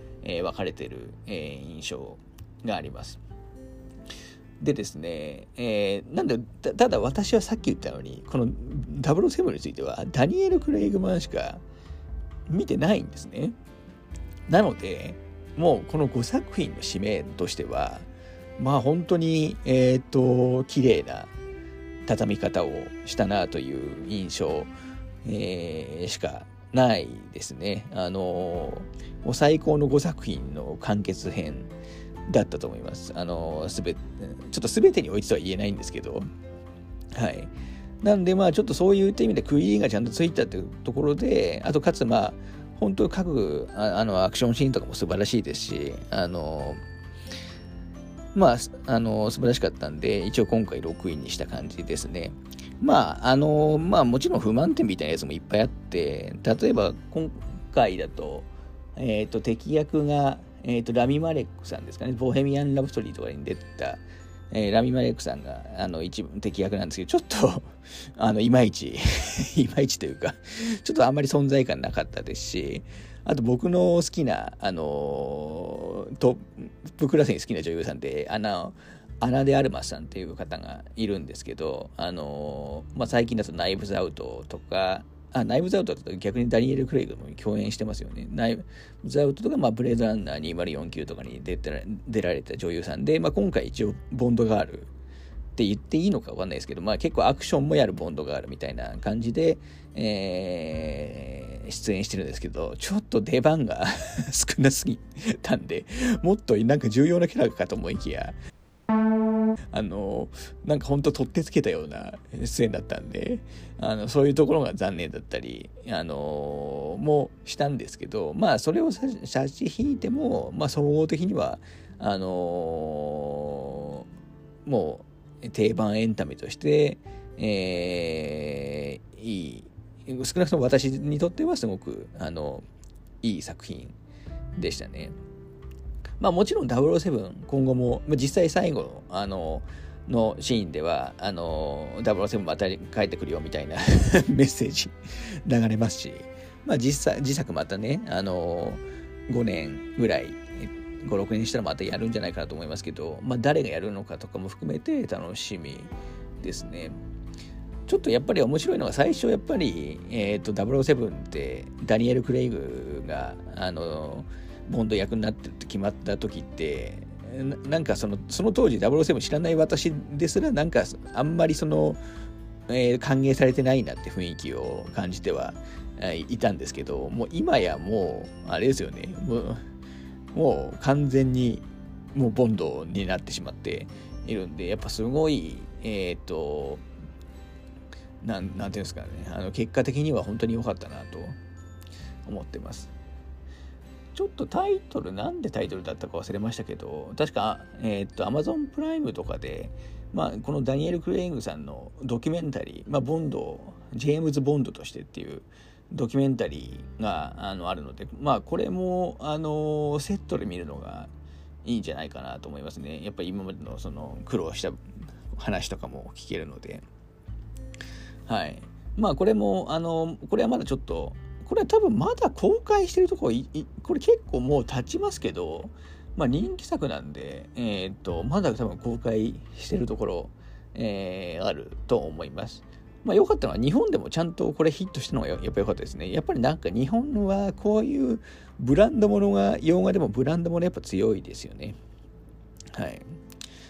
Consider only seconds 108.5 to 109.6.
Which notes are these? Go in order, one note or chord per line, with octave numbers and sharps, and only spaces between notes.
A3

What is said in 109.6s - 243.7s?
あの、なんかほんと取ってつけたような出演だったんで、あの、そういうところが残念だったり、あの、もしたんですけど、まあそれを差し引いても、まあ総合的には、あのもう、定番エンタメとして、えー、いい、少なくとも私にとってはすごく、あの、いい作品でしたね。まあもちろん007、今後も、実際最後の、あの、のシーンでは、あの、007また帰ってくるよみたいな メッセージ流れますし、まあ実際、自作またね、あの、5年ぐらい 5、6年したらまたやるんじゃないかなと思いますけど、まあ、誰がやるのかとかも含めて楽しみ ですね。ちょっとやっぱり面白いのが最初やっぱり、えっ、ー、と、007ってダニエル・クレイグが、あの、ボンド役になってるって決まった時って、なんかその、その当時007知らない私ですら、なんか あんまりその、えー、歓迎されてないなって雰囲気を感じてはいたんですけど、もう今やもう、あれですよね、もうもう完全にもうボンドになってしまっているんで、やっぱすごい、えっ、ー、と、なん、なんていうんですかね、あの、結果的には本当に良かったなと思ってます。ちょっとタイトル、なんでタイトルだったか忘れましたけど、確か、えっ、ー、と、Amazon プライムとかで、まあ、このダニエル・クレイングさんのドキュメンタリー、まあ、ボンド、ジェームズ・ボンドとしてっていう、ドキュメンタリーがあのあるので、まあこれもあのセットで見るのがいいんじゃないかなと思いますね。やっぱり今までのその苦労した話とかも聞けるので。はい。まあこれも、あの、これはまだちょっと、これは多分まだ公開してるところ、これ結構もう経ちますけど、まあ人気作なんで、えー、っと、まだ多分公開してるところ、えー、あると思います。まあ良かったのは日本でもちゃんとこれヒットしたのがやっぱ良かったですね。やっぱりなんか日本はこういうブランドものが、洋画でもブランドものやっぱ強いですよね。はい。